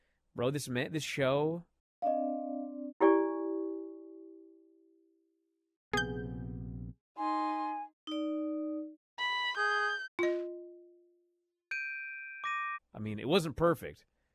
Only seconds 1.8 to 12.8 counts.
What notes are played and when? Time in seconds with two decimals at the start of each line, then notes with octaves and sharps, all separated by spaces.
2.02 C4 D4 D5 D#5 F5
3.01 E4 G4 D5 G#5 C#6
5.93 A#1 C3 B3 G#4 G6
7.18 D#4 G#5 C6
8.07 D#4 D5
9.19 B5
9.57 G#4 G6
10.19 F4 D#5
11.71 G6 D7 D#7
12.44 D6 A#6 D#7